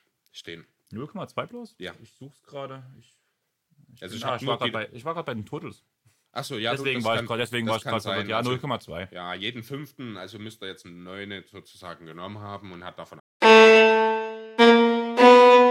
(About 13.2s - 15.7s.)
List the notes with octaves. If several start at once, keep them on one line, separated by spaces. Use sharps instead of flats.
A3
A#3
B3